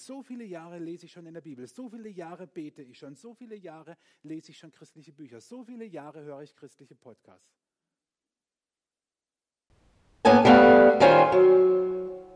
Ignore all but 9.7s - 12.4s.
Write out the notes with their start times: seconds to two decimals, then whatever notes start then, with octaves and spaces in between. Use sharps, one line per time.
10.25 A2 A#3 B3 C#4 G#5 A5
10.45 G3 A3 B3 F5 F#5
11.00 D#3 G3 C#4 F4 C5 G#5
11.32 F#3